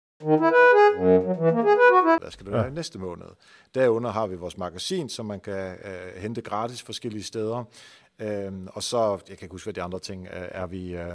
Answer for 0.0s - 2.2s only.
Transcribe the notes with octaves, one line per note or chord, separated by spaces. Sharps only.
D#3
E4
B4
G#4
F#2
F#3
E3
A#3
G#4
B4
F#4
E4